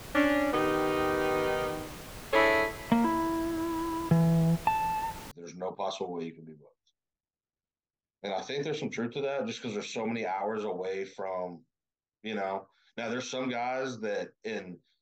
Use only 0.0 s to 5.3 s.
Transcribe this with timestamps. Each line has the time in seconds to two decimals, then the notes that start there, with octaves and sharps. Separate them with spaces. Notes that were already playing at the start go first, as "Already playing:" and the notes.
0.15 C#4 D4
0.53 D#3 B3 D#4 G4
2.33 D4 E4 G#4 A4 C#5
2.92 A#3
3.04 E4
4.11 E3
4.67 A5